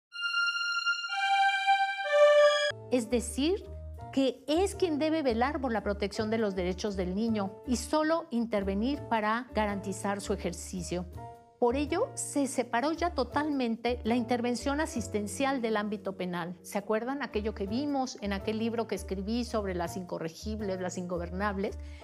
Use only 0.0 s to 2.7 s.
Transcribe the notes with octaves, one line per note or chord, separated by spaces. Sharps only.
F6
G5
D5
G#6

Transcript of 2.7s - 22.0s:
es decir, que es quien debe velar por la protección de los derechos del niño y solo intervenir para garantizar su ejercicio. Por ello, se separó ya totalmente la intervención asistencial del ámbito penal. ¿Se acuerdan aquello que vimos en aquel libro que escribí sobre las incorregibles, las ingobernables?